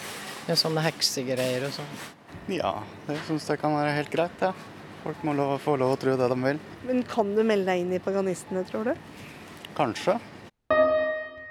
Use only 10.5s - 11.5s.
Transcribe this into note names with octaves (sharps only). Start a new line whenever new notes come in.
D#5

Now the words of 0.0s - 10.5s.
med sånne heksegreier og sånn. Ja, jeg syns det kan være helt greit, ja. Folk må lov, få lov å tro det de vil. Men kan du melde deg inn i paganistene, tror du? Kanskje.